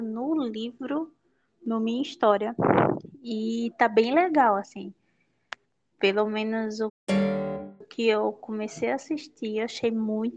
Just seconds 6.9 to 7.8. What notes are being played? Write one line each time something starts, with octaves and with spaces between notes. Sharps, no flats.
D#2 D3 G3 A#4 C#5 F5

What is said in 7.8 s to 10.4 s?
que eu comecei a assistir, eu achei muito